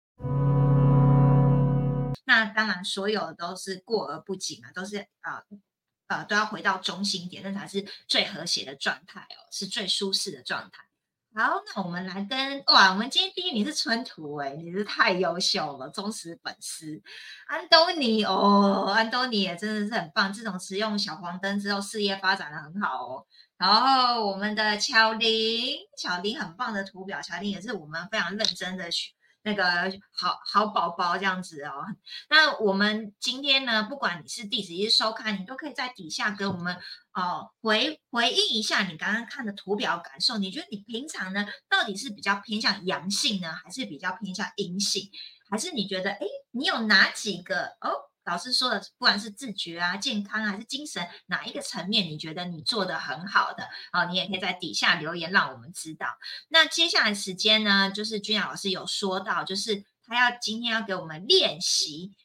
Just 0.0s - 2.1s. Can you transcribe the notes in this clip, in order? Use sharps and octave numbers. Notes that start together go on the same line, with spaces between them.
F1 C#3 B3